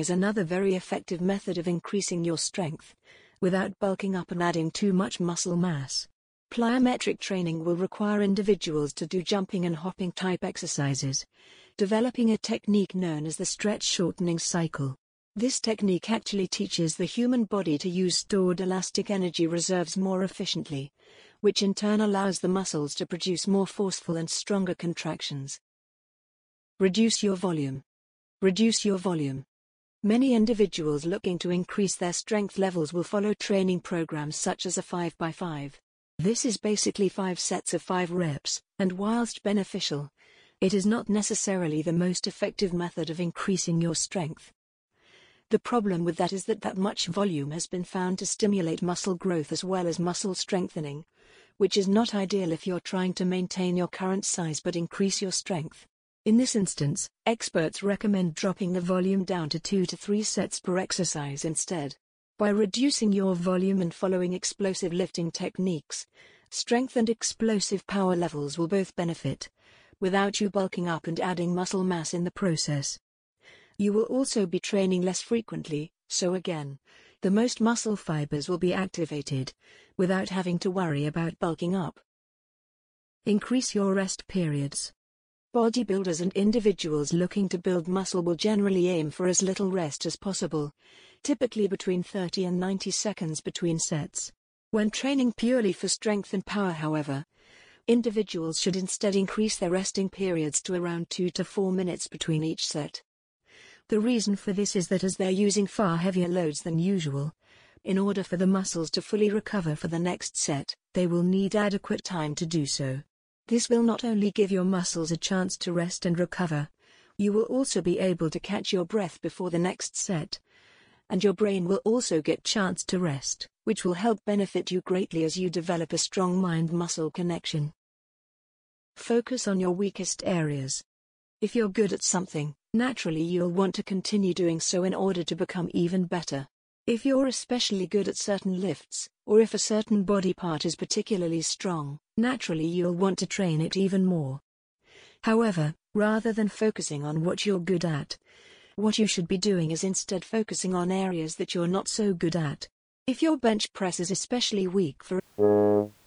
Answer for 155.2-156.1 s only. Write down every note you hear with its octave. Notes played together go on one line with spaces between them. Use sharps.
G#2 G#4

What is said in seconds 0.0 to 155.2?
is another very effective method of increasing your strength without bulking up and adding too much muscle mass. Plyometric training will require individuals to do jumping and hopping type exercises, developing a technique known as the stretch shortening cycle. This technique actually teaches the human body to use stored elastic energy reserves more efficiently, which in turn allows the muscles to produce more forceful and stronger contractions. Reduce your volume. Reduce your volume. Many individuals looking to increase their strength levels will follow training programs such as a 5x5. This is basically 5 sets of 5 reps, and whilst beneficial, it is not necessarily the most effective method of increasing your strength. The problem with that is that that much volume has been found to stimulate muscle growth as well as muscle strengthening, which is not ideal if you're trying to maintain your current size but increase your strength. In this instance, experts recommend dropping the volume down to 2 to 3 sets per exercise instead. By reducing your volume and following explosive lifting techniques, strength and explosive power levels will both benefit, without you bulking up and adding muscle mass in the process. You will also be training less frequently, so again, the most muscle fibers will be activated, without having to worry about bulking up. Increase your rest periods. Bodybuilders and individuals looking to build muscle will generally aim for as little rest as possible, typically between 30 and 90 seconds between sets. When training purely for strength and power, however, individuals should instead increase their resting periods to around 2 to 4 minutes between each set. The reason for this is that as they're using far heavier loads than usual, in order for the muscles to fully recover for the next set, they will need adequate time to do so. This will not only give your muscles a chance to rest and recover, you will also be able to catch your breath before the next set. And your brain will also get chance to rest, which will help benefit you greatly as you develop a strong mind-muscle connection. Focus on your weakest areas. If you're good at something, Naturally you'll want to continue doing so in order to become even better. If you're especially good at certain lifts, or if a certain body part is particularly strong, naturally you'll want to train it even more. However, rather than focusing on what you're good at, what you should be doing is instead focusing on areas that you're not so good at. If your bench press is especially weak, for